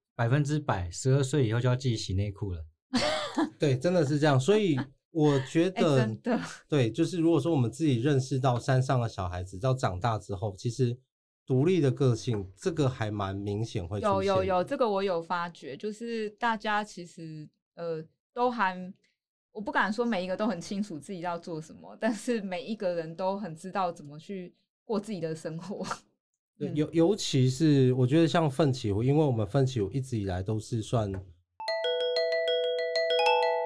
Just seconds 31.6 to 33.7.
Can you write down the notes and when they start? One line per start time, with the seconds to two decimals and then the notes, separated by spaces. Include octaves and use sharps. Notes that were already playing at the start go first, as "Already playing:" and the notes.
Already playing: A5
31.68 E5
31.84 B4
32.01 B4
32.17 E5
32.32 E5
32.48 B4
32.64 B4
32.79 E5
32.96 E5
33.10 B4
33.19 G#5
33.26 B4 A5
33.43 E5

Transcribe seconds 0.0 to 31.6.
百分之百十二岁以后就要自己洗内裤了。对，真的是这样。所以我觉哎、得，真的，对，就是如果说我们自己认识到山上的小孩子到长大之后，其实独立的个性，这个还蛮明显会出现。有有有，这个我有发觉，就是大家其实呃都还，我不敢说每一个都很清楚自己要做什么，但是每一个人都很知道怎么去过自己的生活。对，嗯尤尤其是我觉得像奋起湖，因为我们奋起湖一直以来都是算